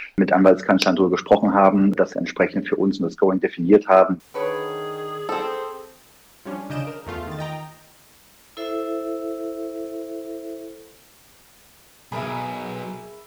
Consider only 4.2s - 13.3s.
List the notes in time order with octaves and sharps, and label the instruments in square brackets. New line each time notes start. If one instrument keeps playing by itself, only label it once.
[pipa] D3 B4 C#5 [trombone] D#3 [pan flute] G#4
[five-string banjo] C4 A4 [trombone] C5
[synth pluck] F3 G3 C#4 D4
C#3 D4 D#5 G6 D7 E7
A#4
E2 A3 F4
D#3 A6
D#5 G5 A#5
[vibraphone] E4 A4 C5 E5
[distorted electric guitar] B1 B2 [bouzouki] G#4 A#4 G#5 [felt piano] E5 B5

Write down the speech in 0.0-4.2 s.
mit Anwaltskanzlern darüber gesprochen haben, das entsprechend für uns das Going definiert haben.